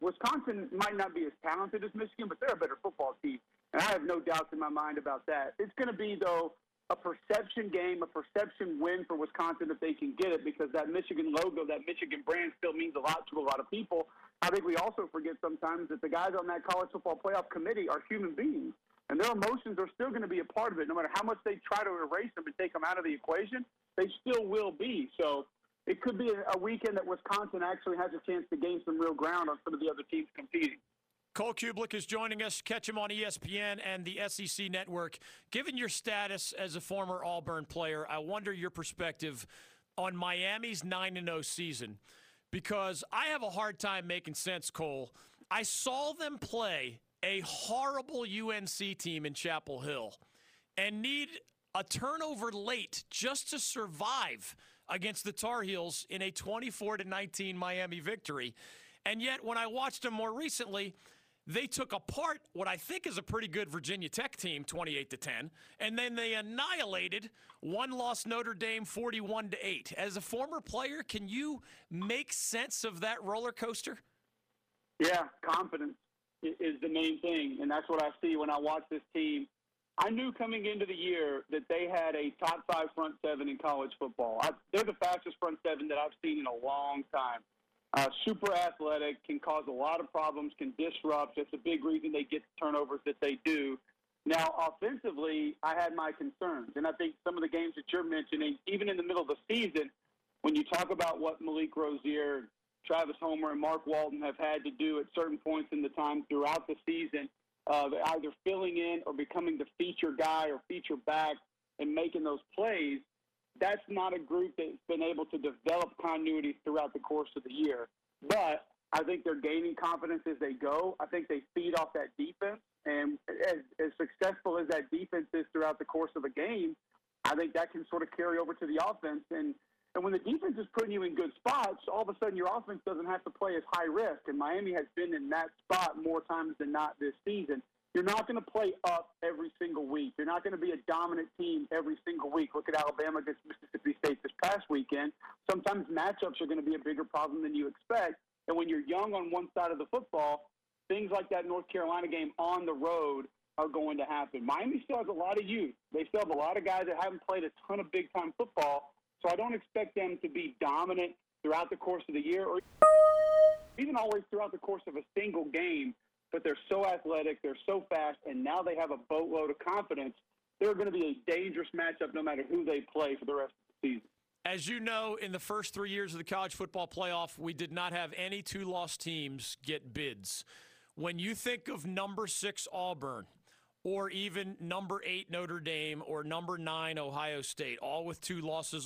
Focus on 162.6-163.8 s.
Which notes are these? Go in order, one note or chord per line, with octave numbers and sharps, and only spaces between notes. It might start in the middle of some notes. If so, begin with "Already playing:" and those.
D#5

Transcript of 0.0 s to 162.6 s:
Wisconsin might not be as talented as Michigan, but they're a better football team. And I have no doubts in my mind about that. It's going to be, though, a perception game, a perception win for Wisconsin if they can get it, because that Michigan logo, that Michigan brand still means a lot to a lot of people. I think we also forget sometimes that the guys on that college football playoff committee are human beings, and their emotions are still going to be a part of it. No matter how much they try to erase them and take them out of the equation, they still will be. So it could be a weekend that Wisconsin actually has a chance to gain some real ground on some of the other teams competing. Cole Cubelic is joining us. Catch him on ESPN and the SEC network. Given your status as a former Auburn player, I wonder your perspective on Miami's 9 0 season because I have a hard time making sense, Cole. I saw them play a horrible UNC team in Chapel Hill and need a turnover late just to survive against the Tar Heels in a 24 to 19 Miami victory. And yet, when I watched them more recently, they took apart what I think is a pretty good Virginia Tech team, 28 to 10, and then they annihilated one loss Notre Dame 41 to 8. As a former player, can you make sense of that roller coaster? Yeah, confidence is the main thing, and that's what I see when I watch this team. I knew coming into the year that they had a top five front seven in college football. I, they're the fastest front seven that I've seen in a long time. Uh, super athletic, can cause a lot of problems, can disrupt. That's a big reason they get the turnovers that they do. Now, offensively, I had my concerns. And I think some of the games that you're mentioning, even in the middle of the season, when you talk about what Malik Rosier, Travis Homer, and Mark Walton have had to do at certain points in the time throughout the season, uh, either filling in or becoming the feature guy or feature back and making those plays, that's not a group that's been able to develop continuity throughout the course of the year. But I think they're gaining confidence as they go. I think they feed off that defense. And as, as successful as that defense is throughout the course of a game, I think that can sort of carry over to the offense. And, and when the defense is putting you in good spots, all of a sudden your offense doesn't have to play as high risk. And Miami has been in that spot more times than not this season. You're not going to play up every single week. You're not going to be a dominant team every single week. Look at Alabama against Mississippi State this past weekend. Sometimes matchups are going to be a bigger problem than you expect. And when you're young on one side of the football, things like that North Carolina game on the road are going to happen. Miami still has a lot of youth. They still have a lot of guys that haven't played a ton of big time football. So I don't expect them to be dominant throughout the course of the year or